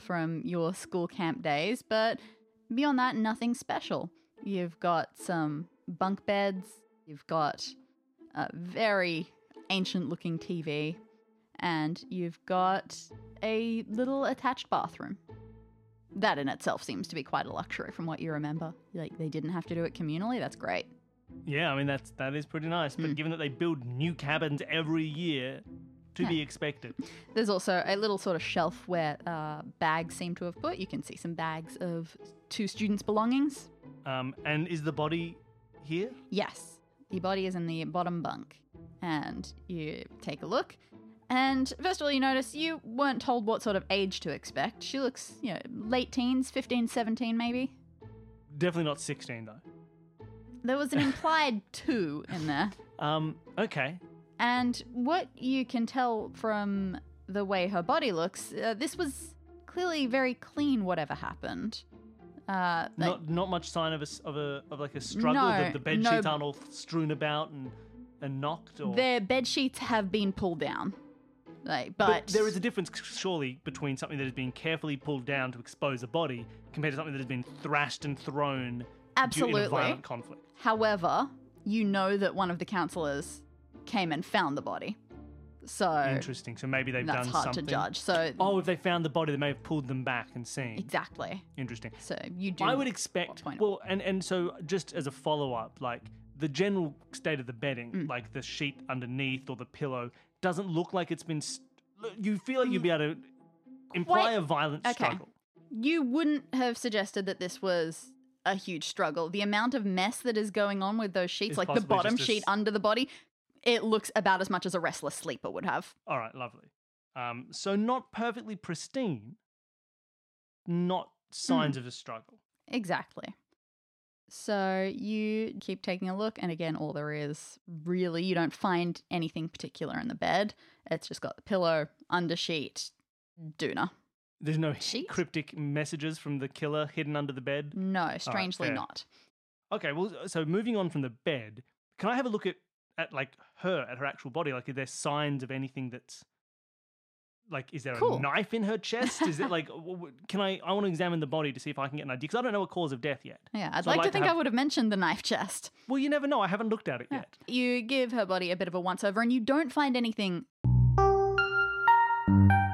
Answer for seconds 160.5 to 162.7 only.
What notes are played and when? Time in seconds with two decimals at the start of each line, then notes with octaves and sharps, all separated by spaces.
160.64 B1
160.98 G4
161.38 F6
161.88 A#5
162.28 G2
162.50 G5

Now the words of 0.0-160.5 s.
from your school camp days, but beyond that, nothing special. You've got some bunk beds, you've got a very ancient looking TV, and you've got a little attached bathroom. That in itself seems to be quite a luxury from what you remember. Like they didn't have to do it communally, that's great. Yeah, I mean that's that is pretty nice. But given that they build new cabins every year, to be expected. There's also a little sort of shelf where uh, bags seem to have put. You can see some bags of two students' belongings. Um, and is the body here? Yes, the body is in the bottom bunk. And you take a look. And first of all, you notice you weren't told what sort of age to expect. She looks, you know, late teens, 15, 17 maybe. Definitely not 16 though. There was an implied two in there. Um, okay. And what you can tell from the way her body looks, uh, this was clearly very clean, whatever happened. Uh, like- not not much sign of a of a of like a struggle. No, the, the bed no. sheets aren't all strewn about and and knocked or their bed sheets have been pulled down. Like, but, But there is a difference, surely, between something that has been carefully pulled down to expose a body compared to something that has been thrashed and thrown due in a violent conflict. However, you know that one of the counselors came and found the body. So Interesting. So maybe they've that's done hard something. to judge. So Oh, if they found the body, they may have pulled them back and seen. exactly. Interesting. So you do. I would expect. point- Well, and and so just as a follow up, like the general state of the bedding, Mm. like the sheet underneath or the pillow, doesn't look like it's been. St- you feel like you'd be able to imply a violent okay. struggle. you wouldn't have suggested that this was a huge struggle. The amount of mess that is going on with those sheets, It's like the possibly bottom just sheet under the body, it looks about as much as a restless sleeper would have. All right, lovely. Um, so not perfectly pristine, not signs of a struggle. Exactly. So you keep taking a look, and again, all there is really, you don't find anything particular in the bed. It's just got the pillow, undersheet, doona. There's no Sheet? cryptic messages from the killer hidden under the bed. No, strangely not. Okay, well, so moving on from the bed, can I have a look at at like her at her actual body? Like, are there signs of anything that's like, is there Cool. a knife in her chest? Is it like, can I? I want to examine the body to see if I can get an idea because I don't know a cause of death yet. Yeah, I'd So like, like to think have- I would have mentioned the knife chest. Well, you never know. I haven't looked at it yet. You give her body a bit of a once over, and you don't find anything